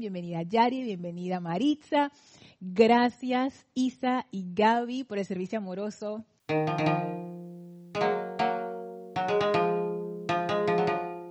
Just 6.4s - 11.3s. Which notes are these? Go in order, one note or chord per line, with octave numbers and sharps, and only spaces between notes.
D#3
F3
D#3
F3
G#3
F#3 A#3
F#3 A#3
F#3
G#3
G#3
F3
F3
G#3
F3
F#3
F3